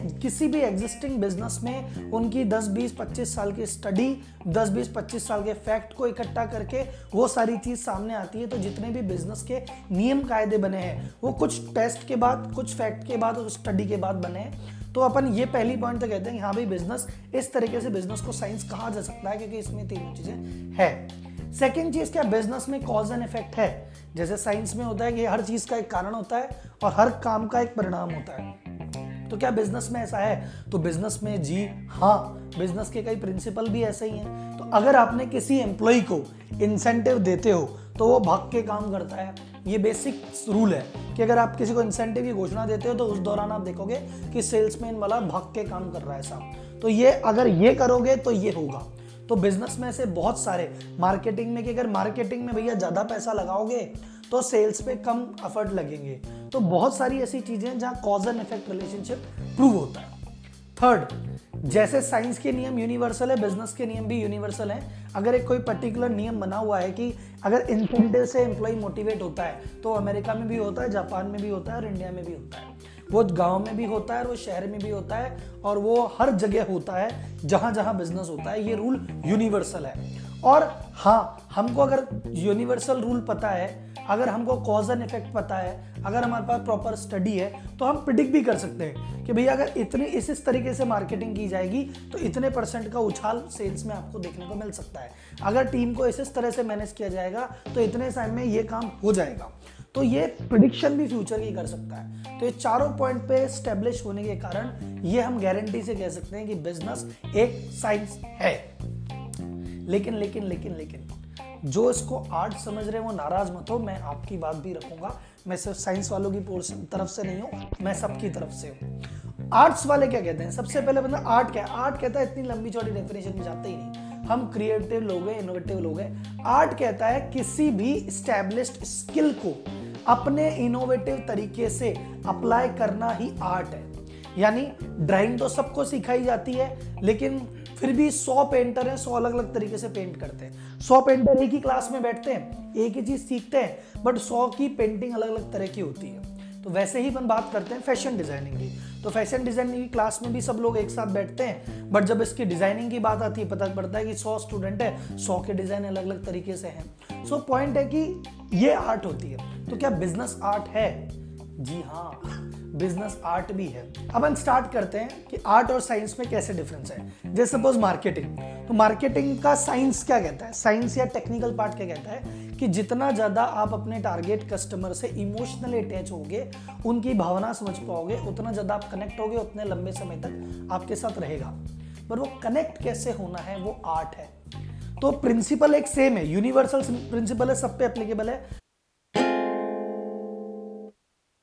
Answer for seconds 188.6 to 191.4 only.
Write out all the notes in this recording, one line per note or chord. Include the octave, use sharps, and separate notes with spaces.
G#3 A3 C4 F4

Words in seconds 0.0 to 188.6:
किसी भी एग्जिस्टिंग बिज़नेस में उनकी दस बीस पच्चीस साल की स्टडी दस बीस पच्चीस साल के फैक्ट को इकट्ठा करके वो सारी चीज़ सामने आती है तो जितने भी बिज़नेस के नियम कायदे बने हैं, वो कुछ टेस्ट के बाद, कुछ फैक्ट के बाद और स्टडी के बाद बने हैं। तो अपन ये पहली पॉइंट तो कहते हैं हाँ भाई बिज़नेस इस तरीके से बिज़नेस को साइंस कहा जा सकता है, क्योंकि इसमें तीनों चीज़ें है। सेकेंड चीज़, क्या बिज़नेस में कॉज एंड इफ़ेक्ट है? जैसे साइंस में होता है कि हर चीज़ का एक कारण होता है और हर काम का एक परिणाम होता है। तो क्या बिज़नेस में ऐसा है? तो बिज़नेस में जी हाँ बिज़नेस के कई प्रिंसिपल भी ऐसे ही हैं। तो अगर आपने किसी एम्प्लॉय को इंसेंटिव देते हो तो वो भाग के काम करता है। ये बेसिक रूल है कि अगर आप किसी को इंसेंटिव की घोषणा देते हो तो उस दौरान आप देखोगे कि सेल्समैन वाला भाग के काम कर रहा है साहब। तो ये, अगर ये करोगे तो ये होगा। तो बिज़नेस में से बहुत सारे मार्केटिंग में कि अगर मार्केटिंग में भैया ज़्यादा पैसा लगाओगे तो सेल्स पे कम एफर्ट लगेंगे। तो बहुत सारी ऐसी चीज़ें हैं जहाँ cause and effect relationship prove होता है। थर्ड जैसे साइंस के नियम यूनिवर्सल है बिज़नेस के नियम भी यूनिवर्सल है। अगर एक कोई पर्टिकुलर नियम बना हुआ है कि अगर इंसेंटिव से एम्प्लॉय मोटिवेट होता है तो अमेरिका में भी होता है, जापान में भी होता है और इंडिया में भी होता है। वो गाँव में भी होता है और वो शहर में भी होता है और वो हर जगह होता है जहाँ जहाँ बिज़नेस होता है। ये रूल यूनिवर्सल है। और हाँ हमको अगर यूनिवर्सल रूल पता है अगर हमको कॉज एंड इफ़ेक्ट पता है, अगर हमारे पास प्रॉपर स्टडी है तो हम प्रिडिक्ट भी कर सकते हैं कि भैया अगर इतनी, इस इस तरीके से मार्केटिंग की जाएगी तो इतने परसेंट का उछाल सेल्स में आपको देखने को मिल सकता है। अगर टीम को इस इस तरह से मैनेज किया जाएगा तो इतने टाइम में ये काम हो जाएगा। तो ये प्रिडिक्शन भी फ्यूचर की कर सकता है। तो ये चारों पॉइंट पे स्टेब्लिश होने के कारण ये हम गारंटी से कह सकते हैं कि बिज़नेस एक साइंस है। लेकिन लेकिन लेकिन लेकिन जो इसको आर्ट समझ रहे हैं, वो नाराज़ मत हो, मैं आपकी बात भी रखूँगा। मैं सिर्फ़ साइंस वालों की पोर्शन तरफ़ से नहीं हूँ, मैं सबकी तरफ़ से हूँ। आर्ट्स वाले क्या कहते हैं? सबसे पहले मतलब आर्ट क्या है आर्ट कहता है, इतनी लंबी चौड़ी डेफिनेशन में जाते ही नहीं। हम क्रिएटिव लोग हैं इनोवेटिव लोग हैं। आर्ट कहता है, किसी भी स्टैब्लिश्ड स्किल को अपने इनोवेटिव तरीके से अप्लाई करना ही आर्ट है। यानी ड्राइंग तो सबको सिखाई जाती है, लेकिन फिर भी सौ पेंटर हैं, सौ अलग अलग तरीके से पेंट करते हैं। सौ पेंटर एक ही क्लास में बैठते हैं, एक ही चीज़ सीखते हैं बट सौ की पेंटिंग अलग अलग तरह की होती है। तो वैसे ही अपन बात करते हैं फ़ैशन डिज़ाइनिंग की। तो फ़ैशन डिज़ाइनिंग की क्लास में भी सब लोग एक साथ बैठते हैं बट जब इसकी डिज़ाइनिंग की बात आती है, पता पड़ता है कि सौ स्टूडेंट है, सौ के डिज़ाइन अलग अलग तरीके से हैं। सो पॉइंट है कि ये आर्ट होती है। तो क्या बिज़नेस आर्ट है? जी हाँ बिज़नेस आर्ट भी है। अब हम स्टार्ट करते हैं कि आर्ट और साइंस में कैसे डिफरेंस है। जैसे सपोज़ मार्केटिंग तो मार्केटिंग का साइंस क्या कहता है? साइंस या टेक्निकल पार्ट क्या कहता है? कि जितना ज़्यादा आप अपने टारगेट कस्टमर से इमोशनली अटैच होगे, उनकी भावना समझ पाओगे, उतना ज़्यादा आप कनेक्ट होगे, उतने लंबे समय तक आपके साथ रहेगा। पर वो कनेक्ट कैसे होना है? वो आर्ट है। तो प्रिंसिपल एक सेम है। यूनिवर्सल प्रिंसिपल है, सब पे एप्लीकेबल है